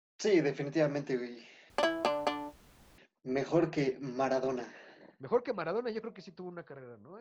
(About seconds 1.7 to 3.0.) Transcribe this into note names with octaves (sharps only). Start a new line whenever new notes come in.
D4
E3 E4
D3 D4
D3 D4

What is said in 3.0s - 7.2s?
Mejor que Maradona. Mejor que Maradona, yo creo que sí tuvo una carrera, ¿no?